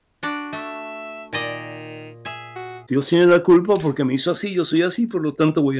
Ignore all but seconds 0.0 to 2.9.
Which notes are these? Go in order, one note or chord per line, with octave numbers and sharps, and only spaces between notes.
D4 F#4 D5
A3 E5
A#2 D#3 D5 D#5
G#4 E5
F#4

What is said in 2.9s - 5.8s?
Dios tiene la culpa porque me hizo así, yo soy así, por lo tanto voy